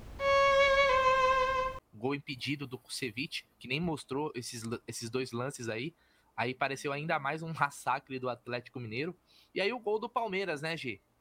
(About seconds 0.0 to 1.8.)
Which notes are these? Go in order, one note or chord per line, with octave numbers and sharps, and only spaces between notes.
C#5
C5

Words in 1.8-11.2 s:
gol impedido do Kusevich, que nem mostrou esses, esses dois lances aí. Aí pareceu ainda mais um massacre do Atlético Mineiro. E aí o gol do Palmeiras, né, G?